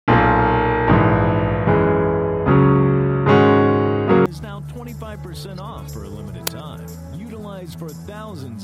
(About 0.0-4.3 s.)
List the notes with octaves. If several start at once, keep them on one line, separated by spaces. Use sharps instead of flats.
B1 A#2 A#3
A#1 G#2 E3
F#2 E3 G#3
C#2 C#3 F#3 C#4
G#2 D#3 G#3 C#4 F#4
C#3 F#3 A#3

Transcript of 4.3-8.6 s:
is now 25% off for a limited time. Utilized for thousands